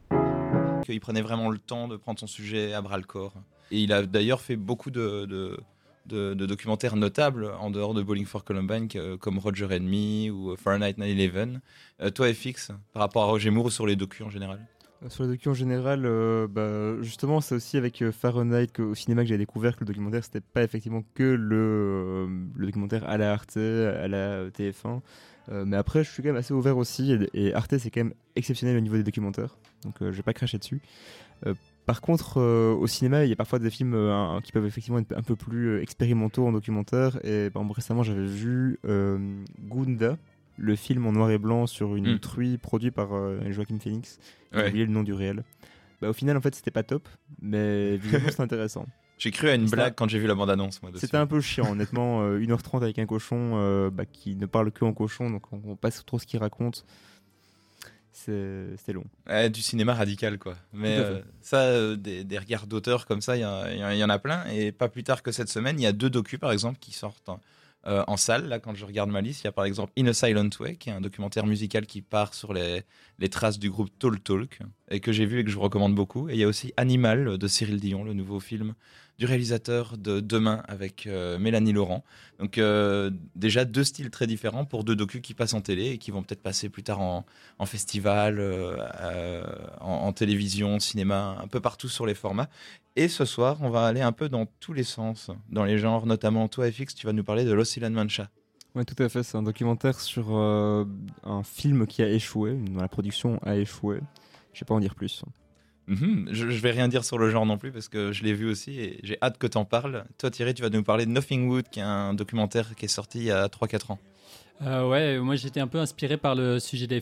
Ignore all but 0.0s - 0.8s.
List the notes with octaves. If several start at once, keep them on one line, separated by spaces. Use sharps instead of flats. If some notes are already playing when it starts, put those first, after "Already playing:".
E2 C#3 F#3 E4 G#4
C#3 E3 C#4 G#4